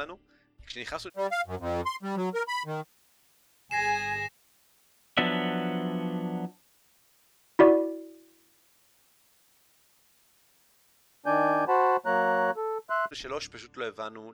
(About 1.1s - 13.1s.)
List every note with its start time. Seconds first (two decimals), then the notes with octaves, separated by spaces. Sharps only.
1.17 G3
1.31 F5
1.46 F#2
1.60 F2
1.86 C6
2.03 G3
2.17 F#3
2.34 A#4
2.48 B5
2.66 D#3
3.71 G1 G#4 G#5 A#6 C7 E7
5.17 F3 F#3 B3 D4 E5
7.59 E4 F#4 D5
11.26 D#3 D4 D5 G#5 G6
11.68 F#4 C5 F#5 A5 B5
12.06 F#3 A#3 C#5 A#5 F#6
12.56 A4
12.90 E5 C6 F#6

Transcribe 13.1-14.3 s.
לשלוש פשוט לא הבנו